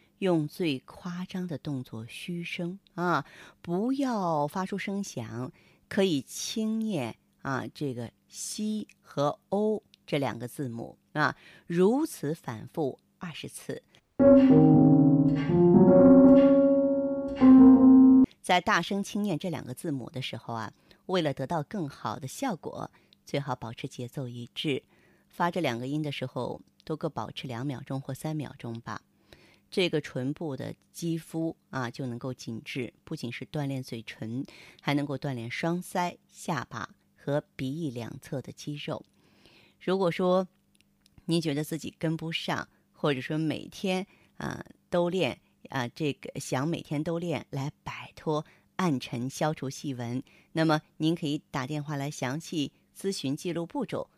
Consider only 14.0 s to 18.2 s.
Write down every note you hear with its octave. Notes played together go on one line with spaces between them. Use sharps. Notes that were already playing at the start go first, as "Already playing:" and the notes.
C#4
C4
D#3
C#3
F3
F#3
C#4
C4
C#4
C4
A#3
C4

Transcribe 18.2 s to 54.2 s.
在大声轻念这两个字母的时候啊，为了得到更好的效果，最好保持节奏一致。发这两个音的时候，都各保持两秒钟或三秒钟吧。这个唇部的肌肤啊就能够紧致，不仅是锻炼嘴唇，还能够锻炼双腮、下巴和鼻翼两侧的肌肉。如果说您觉得自己跟不上，或者说每天啊都练啊这个想每天都练来摆脱暗沉、消除细纹，那么您可以打电话来详细咨询记录步骤。